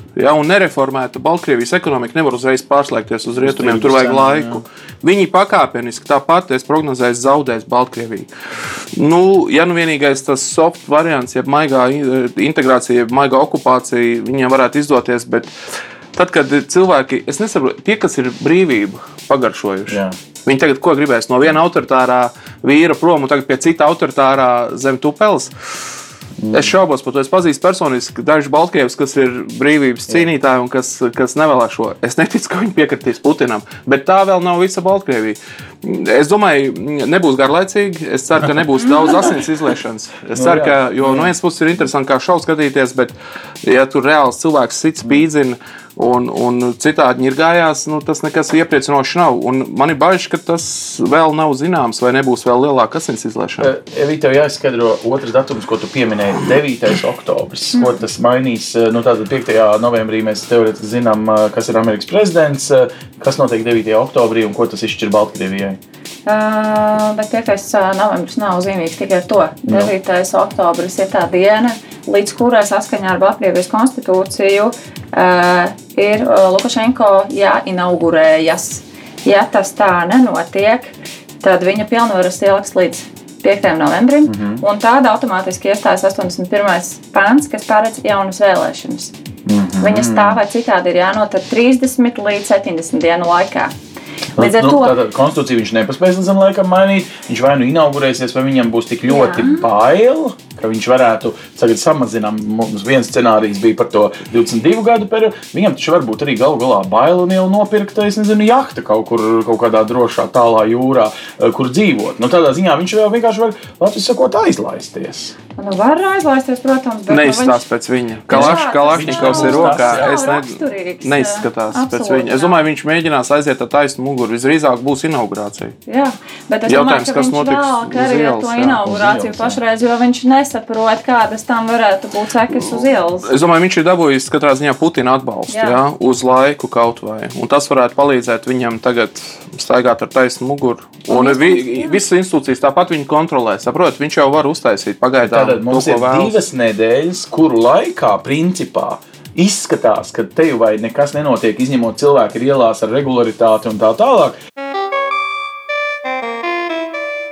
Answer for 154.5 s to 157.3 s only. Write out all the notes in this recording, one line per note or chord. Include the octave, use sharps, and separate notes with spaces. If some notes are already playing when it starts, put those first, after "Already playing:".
C#4
G4
C#5
D6
D5
C4
A#3
F4
E4
D5